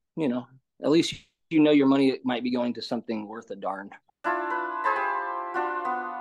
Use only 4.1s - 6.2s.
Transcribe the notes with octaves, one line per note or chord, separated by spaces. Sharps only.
D4 E4 F4 A5
B4
G#4 C5 A5 B5
G4
D4 F4 F#4
B3